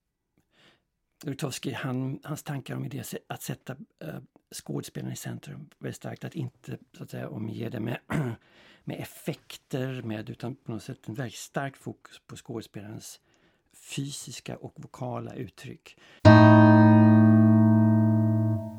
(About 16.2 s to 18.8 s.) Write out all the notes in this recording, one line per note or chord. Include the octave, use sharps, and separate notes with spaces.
A2 D#4